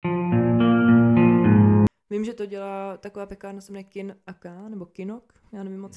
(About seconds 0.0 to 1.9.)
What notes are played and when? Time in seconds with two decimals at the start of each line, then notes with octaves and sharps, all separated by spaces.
0.05 F3
0.32 A#2
0.60 A#3
0.88 A#2
1.17 F3
1.44 G#2